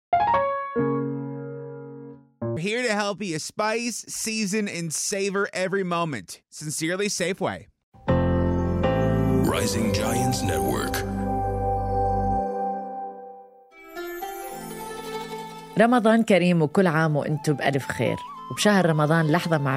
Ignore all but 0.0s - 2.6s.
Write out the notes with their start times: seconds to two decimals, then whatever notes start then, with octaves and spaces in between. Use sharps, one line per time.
0.13 F5
0.20 G#5
0.27 A#5
0.34 C#5 C#6
0.76 C#3 A#3
2.42 A#2